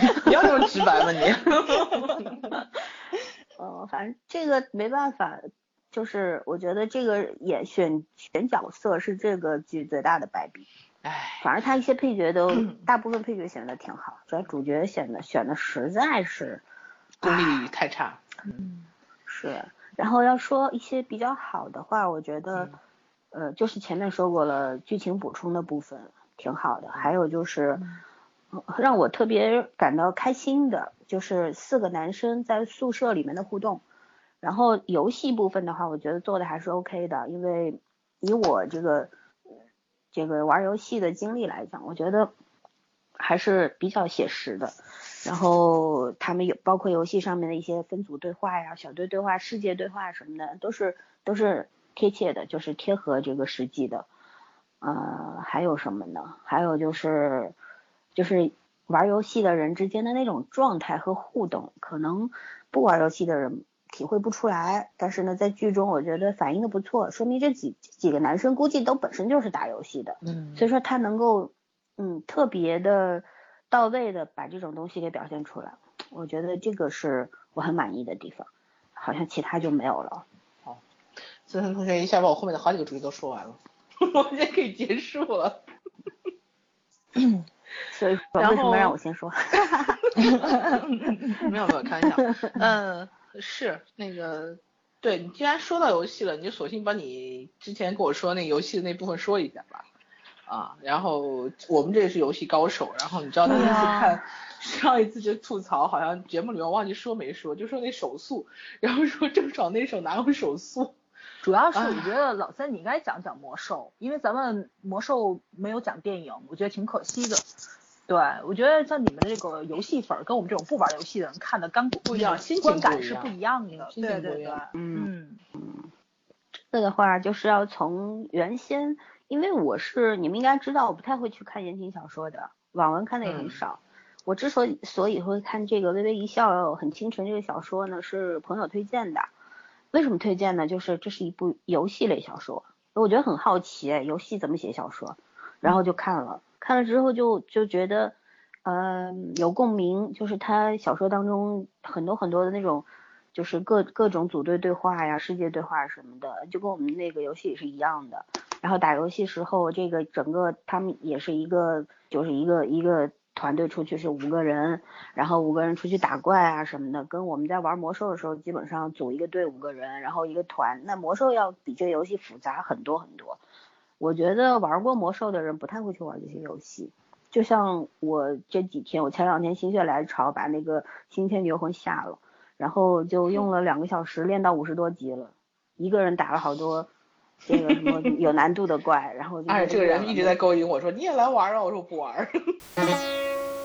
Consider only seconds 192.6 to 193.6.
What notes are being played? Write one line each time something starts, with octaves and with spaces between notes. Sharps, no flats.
F3
E4
F3
C#4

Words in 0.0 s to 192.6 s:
你要这么直白吗你。呃，反正这个没办法，就是我觉得这个演选选角色是这个剧最大的败笔。唉，反正他一些配角都大部分配角选的挺好，主要主角选的选的实在是功力太差。嗯，是。然后要说一些比较好的话，我觉得，呃，就是前面说过了，剧情补充的部分挺好的。还有就是，让我特别感到开心的，就是四个男生在宿舍里面的互动。然后游戏部分的话，我觉得做的还是 OK 的，因为 以我这个这个玩游戏的经历来讲，我觉得还是比较写实的。然后他们有包括游戏上面的一些分组对话呀、小队对话、世界对话什么的，都是都是贴切的，就是贴合这个实际的。呃，还有什么呢？还有就是就是玩游戏的人之间的那种状态和互动，可能不玩游戏的人体会不出来，但是呢，在剧中我觉得反映的不错，说明这几几个男生估计都本身就是打游戏的，嗯，所以说他能够嗯特别的。到位的把这种东西给表现出来，我觉得这个是我很满意的地方，好像其他就没有了。好，思成同学一下把我后面的好几个主意都说完了，我们可以结束了。所以为什么让我先说？没有没有，开玩笑。嗯，是那个，对你既然说到游戏了，你就索性把你之前跟我说那个游戏的那部分说一下吧。啊，然后我们这也是游戏高手，然后你知道那一次看上一次就吐槽，好像节目里面忘记说没说，就说那手速，然后说郑爽那手哪有手速，主要是我觉得老三你应该讲讲魔兽，因为咱们魔兽没有讲电影，我觉得挺可惜的。对，我觉得像你们这个游戏粉跟我们这种不玩游戏的人看的感不一样，观感是不一样的，对对对，嗯嗯，这个的话就是要从原先。因为我是你们应该知道，我不太会去看言情小说的，网文看的也很少。我之所以所以会看这个《微微一笑很倾城》这个小说呢，是朋友推荐的。为什么推荐呢？就是这是一部游戏类小说，我觉得很好奇，游戏怎么写小说，然后就看了，看了之后就就觉得，呃，有共鸣，就是他小说当中很多很多的那种，就是各各种组队对话呀、世界对话什么的，就跟我们那个游戏也是一样的。然后打游戏时候，这个整个他们也是一个，就是一个一个团队出去是五个人，然后五个人出去打怪啊什么的，跟我们在玩魔兽的时候，基本上组一个队五个人，然后一个团。那魔兽要比这个游戏复杂很多很多。我觉得玩过魔兽的人不太会去玩这些游戏。就像我这几天，我前两天心血来潮把那个《新天绝魂》下了，然后就用了两个小时练到五十多级了，一个人打了好多。这个什么 有难度的怪，然后就哎，这个人一直在勾引我说你也来玩啊，我说不玩，